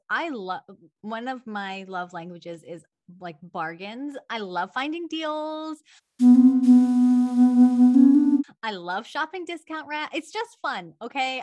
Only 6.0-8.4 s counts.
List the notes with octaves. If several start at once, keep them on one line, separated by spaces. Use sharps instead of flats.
B3
C4
B3
C#4
D4